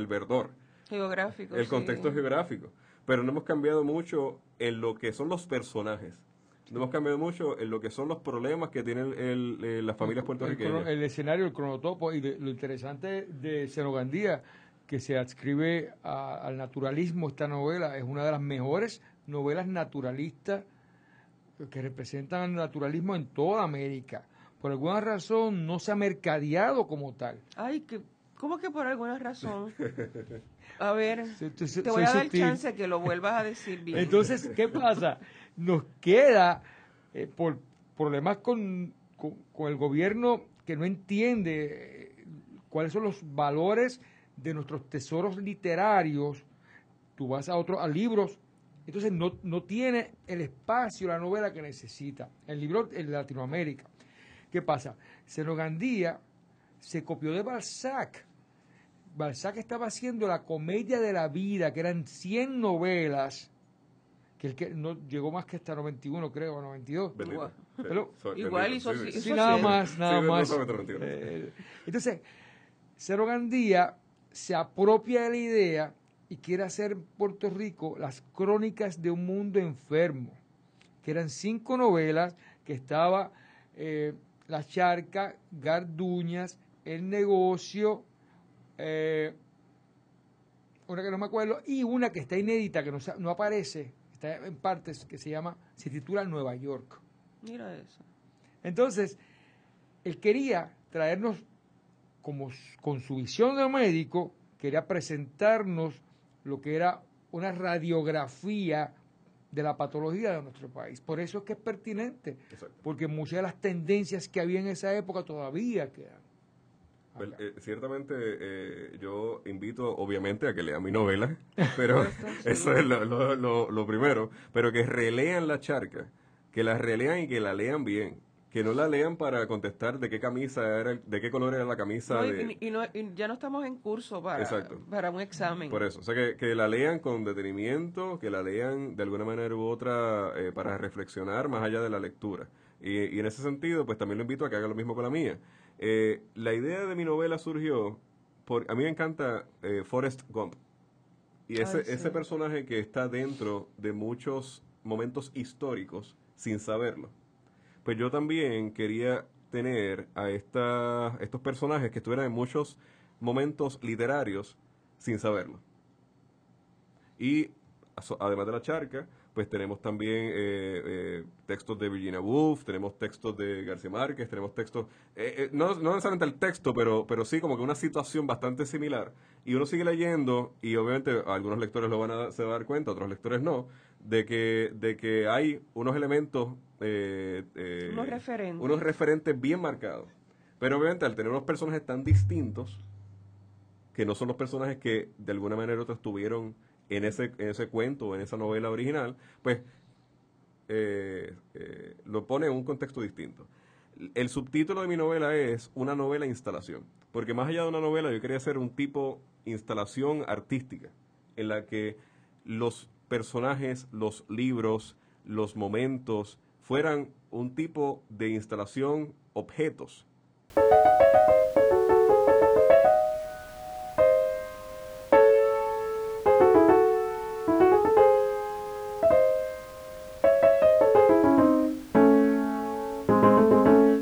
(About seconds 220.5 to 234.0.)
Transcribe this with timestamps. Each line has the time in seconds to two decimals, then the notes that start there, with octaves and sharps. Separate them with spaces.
220.57 A4 C#5
220.71 D#5 F#5
220.85 D#5 F#5
221.00 C#5 E5
221.14 D#5 F#5
221.28 C5 D#5
221.56 A4 C#5
221.71 F#4 A4
221.89 F#4 A4
222.09 G#4 C5
222.27 A4 C#5
222.42 A4 C#5
222.56 C5 D#5
222.70 C#5 E5
222.84 D#5 F#5
223.98 C5 D#5
225.12 A4 C#5
226.26 G#4 C5
226.40 F#4 A4
226.54 E4 G#4
226.68 F#4 A4
227.48 E4
227.60 F#4
227.72 G#4
227.85 A4
227.97 G#4 C5
229.03 E5
229.10 C5 D#5
230.24 C#5 E5
230.43 C#5 E5
230.62 C5 D#5
230.81 A4 C#5
230.95 G#4 C5
231.09 E4 G#4
231.23 C#4 E4
231.38 C4 D#4
231.95 A3 C#4
233.09 G#3 C4
233.23 G#3 C4
233.37 A3
233.51 G#3 C4
233.66 A3 C#4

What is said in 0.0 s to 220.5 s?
el verdor, Geográfico. el sí. contexto geográfico, pero no hemos cambiado mucho en lo que son los personajes. No hemos cambiado mucho en lo que son los problemas que tienen el- eh, las familias El, puertorriqueñas. crono- el escenario, el cronotopo y de- lo interesante de Senogandía, que se adscribe a- al naturalismo esta novela, es una de las mejores novelas naturalistas que representan el naturalismo en toda América. Por alguna razón no se ha mercadeado como tal. Ay, que, ¿cómo que por alguna razón? A ver, Sí, tú- te voy a dar sutil. chance que lo vuelvas a decir bien. Entonces, ¿qué pasa? Nos queda, eh, por problemas con, con, el gobierno que no entiende eh, cuáles son los valores de nuestros tesoros literarios, tú vas a otros a libros, entonces no, no tiene el espacio, la novela que necesita. El libro en Latinoamérica. ¿Qué pasa? Senogandía se copió de Balzac. Balzac estaba haciendo la comedia de la vida, que eran 100 novelas, que el que no llegó más que hasta 91, creo, o 92. Bendito. Igual. Pero- Igual hizo- sí, sí. Nada más, nada más. solamente 91. Eh, entonces, Cero Gandía se apropia de la idea y quiere hacer en Puerto Rico las crónicas de un mundo enfermo, que eran cinco novelas que estaba eh, La Charca, Garduñas, El Negocio, eh, una que no me acuerdo, y una que está inédita, que no, no aparece, está en partes, que se llama, se titula Nueva York. Mira eso. Entonces, él quería traernos, como con su visión de médico, quería presentarnos lo que era una radiografía de la patología de nuestro país. Por eso es que es pertinente, Exacto. porque muchas de las tendencias que había en esa época todavía quedan. Pues, eh, ciertamente eh, yo invito obviamente a que lean mi novela, pero eso es lo, lo- lo- lo primero, pero que relean la charca, que la relean y que la lean bien, que no la lean para contestar de qué camisa era, de qué color era la camisa No, de... y, y no- y ya no estamos en curso para, Exacto. para un examen. Por eso, o sea, que, que la lean con detenimiento, que la lean de alguna manera u otra eh, para reflexionar más allá de la lectura. Y, y en ese sentido, pues también lo invito a que haga lo mismo con la mía. Eh, la idea de mi novela surgió, por, a mí me encanta eh, Forrest Gump. Y ese, Ay, sí. ese personaje que está dentro de muchos momentos históricos sin saberlo. Pues yo también quería tener a esta, estos personajes que estuvieran en muchos momentos literarios sin saberlo. Y además de la charca, pues tenemos también eh, eh, textos de Virginia Woolf, tenemos textos de García Márquez, tenemos textos, eh, no, no necesariamente el texto, pero, pero sí como que una situación bastante similar. Y uno sigue leyendo, y obviamente algunos lectores lo van a, se van a dar cuenta, otros lectores no, de que, de que hay unos elementos... eh, eh, Unos referentes. Unos referentes bien marcados. Pero obviamente al tener unos personajes tan distintos, que no son los personajes que de alguna manera u otra estuvieron en ese, en ese cuento, en esa novela original, pues eh, eh, lo pone en un contexto distinto. El subtítulo de mi novela es una novela instalación, porque más allá de una novela yo quería hacer un tipo instalación artística, en la que los personajes, los libros, los momentos fueran un tipo de instalación, objetos,